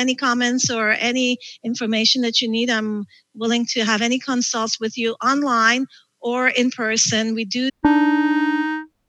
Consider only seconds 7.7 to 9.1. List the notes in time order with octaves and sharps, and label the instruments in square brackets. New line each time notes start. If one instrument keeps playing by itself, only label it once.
[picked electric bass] D4 [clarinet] D#4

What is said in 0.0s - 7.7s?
any comments or any information that you need. I'm willing to have any consults with you online or in person. We do